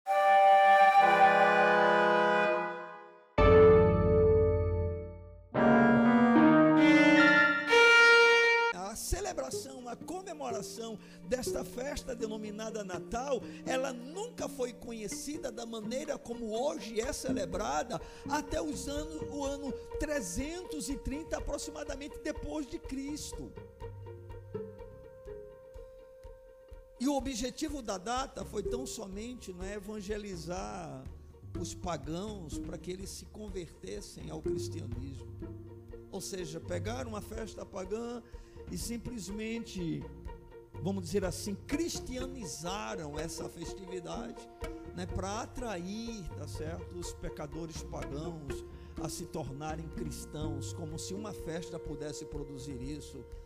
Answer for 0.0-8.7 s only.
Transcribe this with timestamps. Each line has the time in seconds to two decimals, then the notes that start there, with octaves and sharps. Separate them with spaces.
0.07 D5 G5
1.01 F3 G#3 B4
3.38 G#1 F2 A4 D5 D#6 C#7
5.55 C#2 D3 G3 A#3
6.05 B3
6.35 D#3 D#4 G5
6.79 F#3 D4
7.16 F6 A6 A#6
7.69 A#4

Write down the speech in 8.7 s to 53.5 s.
A celebração, a comemoração desta festa denominada Natal, ela nunca foi conhecida da maneira como hoje é celebrada até os anos, o ano 330 aproximadamente depois de Cristo. E o objetivo da data foi tão somente não é, evangelizar os pagãos para que eles se convertessem ao cristianismo. Ou seja, pegaram uma festa pagã e simplesmente, vamos dizer assim, cristianizaram essa festividade, né, para atrair, tá certo, os pecadores pagãos a se tornarem cristãos, como se uma festa pudesse produzir isso,